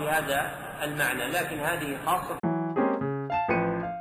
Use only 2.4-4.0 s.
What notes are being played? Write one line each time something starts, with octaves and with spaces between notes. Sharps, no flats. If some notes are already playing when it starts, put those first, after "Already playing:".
E3 F#3
G#3 A#3 C4 C#4 G4 G#4
C#3
F5 A5 E7
A1 F3 B4 G5 C#7 D#7
F5